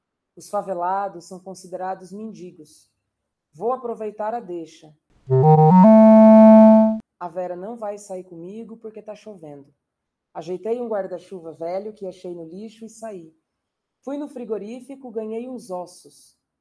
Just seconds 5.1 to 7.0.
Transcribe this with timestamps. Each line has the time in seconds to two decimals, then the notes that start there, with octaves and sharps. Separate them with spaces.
5.29 C3
5.43 D#3
5.57 D#3
5.71 F#3
5.84 A3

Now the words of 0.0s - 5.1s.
Os favelados são considerados mendigos. Vou aproveitar a deixa.